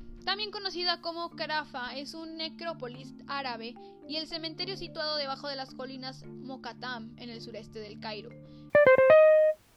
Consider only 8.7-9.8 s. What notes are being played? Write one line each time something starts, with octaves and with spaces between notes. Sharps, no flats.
D5
C5
C5
D#5